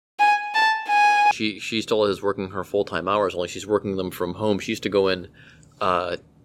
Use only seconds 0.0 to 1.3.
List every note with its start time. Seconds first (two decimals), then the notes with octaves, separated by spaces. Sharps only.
0.19 G#5
0.54 A5
0.88 G#5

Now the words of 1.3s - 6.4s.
She she still is working her full time hours. Only she's working them from home. She used to go in uh,